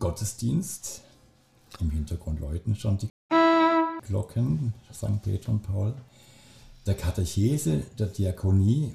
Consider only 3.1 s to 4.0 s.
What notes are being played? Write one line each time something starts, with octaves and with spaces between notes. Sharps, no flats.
E4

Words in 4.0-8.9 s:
Glocken, St. Peter und Paul. Der Katechese, der Diakonie